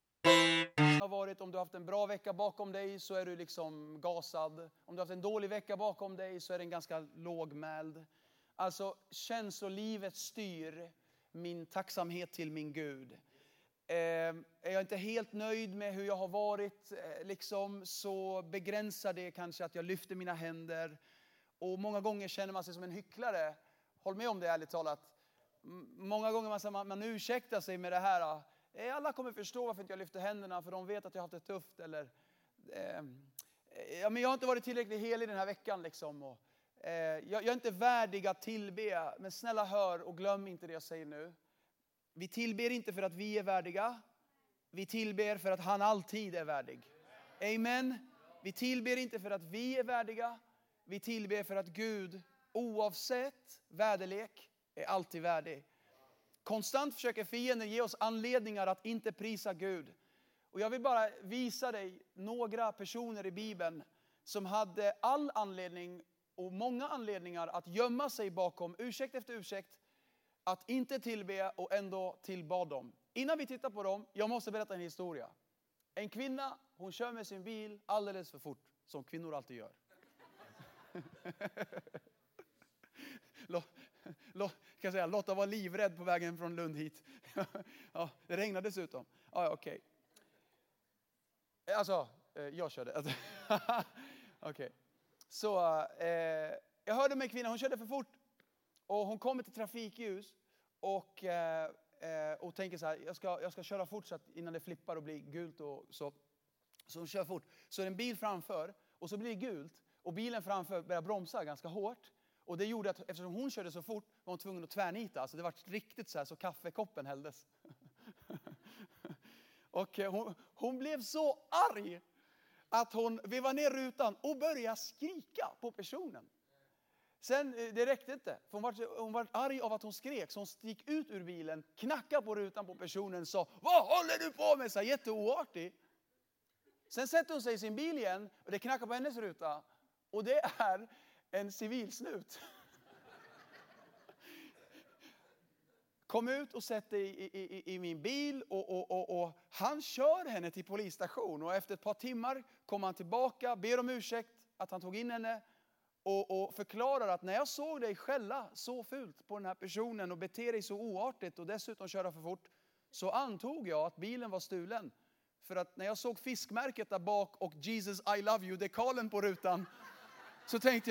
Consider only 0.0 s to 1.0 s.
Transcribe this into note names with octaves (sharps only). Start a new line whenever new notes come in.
E3 E4 C5
D3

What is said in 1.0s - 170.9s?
har varit. Om du har haft en bra vecka bakom dig så är du liksom gasad. Om du har haft en dålig vecka bakom dig så är den ganska lågmäld. Alltså känslolivet styr min tacksamhet till min Gud. Eh, är jag inte helt nöjd med hur jag har varit eh, liksom, så begränsar det kanske att jag lyfter mina händer. Och många gånger känner man sig som en hycklare. Håll med om det ärligt talat. Många gånger man, man ursäktar sig med det här ah, Eh, alla kommer förstå varför inte jag lyfter händerna, för de vet att jag har haft det tufft. Eller, eh, eh, ja, men jag har inte varit tillräckligt helig den här veckan. Liksom, och, eh, jag, jag, är inte värdig att tillbe, men snälla hör och glöm inte det jag säger nu. Vi tillber inte för att vi är värdiga, vi tillber för att han alltid är värdig. Amen. Vi tillber inte för att vi är värdiga, vi tillber för att Gud, oavsett väderlek, är alltid värdig. Konstant försöker fienden ge oss anledningar att inte prisa Gud. Och jag vill bara visa dig några personer i Bibeln som hade all anledning och många anledningar att gömma sig bakom ursäkt efter ursäkt, att inte tillbe och ändå tillbad dem. Innan vi tittar på dem, jag måste berätta en historia. En kvinna, hon kör med sin bil alldeles för fort, som kvinnor alltid gör. kan säga, Lotta var livrädd på vägen från Lund hit. ja, det regnade dessutom. Ja, okej. Okay. Alltså, eh, jag körde. Alltså, okej. Okay. Så eh, jag hörde med en kvinna, hon körde för fort. Och hon kommer till trafikljus och, eh, eh, och tänker så här, jag ska, jag ska köra fort så att innan det flippar och blir gult. Och så. så hon kör fort. Så är det en bil framför och så blir det gult. Och bilen framför börjar bromsa ganska hårt. Och det gjorde att eftersom hon körde så fort var hon tvungen att tvärnita. Alltså det var riktigt så här så kaffekoppen hälldes. och eh, hon, hon, blev så arg att hon vevade ner rutan och började skrika på personen. Sen, eh, det räckte inte. För hon, var, hon var arg av att hon skrek, så hon gick ut ur bilen, knackade på rutan på personen och sa Vad håller du på med? Så jätteoartig. Sen sätter hon sig i sin bil igen och det knackar på hennes ruta. Och det är en civilsnut. Kom ut och sätt dig i, i, i, min bil och, och, och, och, han kör henne till polisstation. Och efter ett par timmar kommer han tillbaka, ber om ursäkt att han tog in henne och, och förklarar att när jag såg dig skälla så fult på den här personen och bete dig så oartigt och dessutom köra för fort så antog jag att bilen var stulen. För att när jag såg fiskmärket där bak och Jesus I love you dekalen på rutan så tänkte